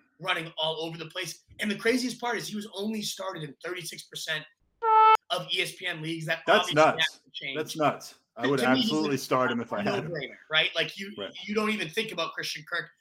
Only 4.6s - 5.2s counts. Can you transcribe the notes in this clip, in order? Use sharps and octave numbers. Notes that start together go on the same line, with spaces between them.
A4